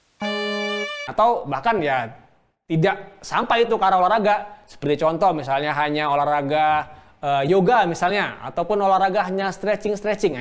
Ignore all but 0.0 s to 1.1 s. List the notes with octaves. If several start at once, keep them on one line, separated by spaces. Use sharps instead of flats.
G#3 D5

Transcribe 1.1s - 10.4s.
Atau bahkan ya tidak sampai itu ke arah olahraga. Seperti contoh misalnya hanya olahraga uh, yoga misalnya ataupun olahraga hanya stretching-stretching.